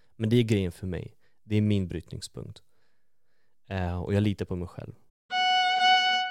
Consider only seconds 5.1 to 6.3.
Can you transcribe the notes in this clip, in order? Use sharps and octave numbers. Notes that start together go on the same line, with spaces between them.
F#5
F#5